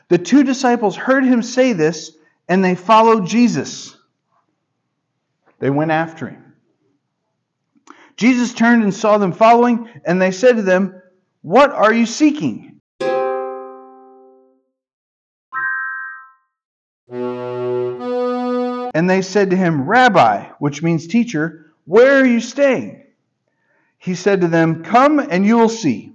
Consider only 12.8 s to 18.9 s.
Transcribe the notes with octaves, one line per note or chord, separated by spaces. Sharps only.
C4 G4 G#4 C5
C6 D#6 E6 G6 G#6 A#6
B2
B3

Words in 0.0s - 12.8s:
The two disciples heard him say this and they followed Jesus. They went after him. Jesus turned and saw them following, and they said to them, What are you seeking?